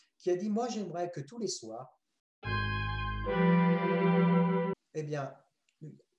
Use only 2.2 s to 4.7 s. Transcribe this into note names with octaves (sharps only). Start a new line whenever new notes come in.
G#1 G#5 C6 G6
F3 G3 G4 B4 B5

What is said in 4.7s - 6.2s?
eh bien,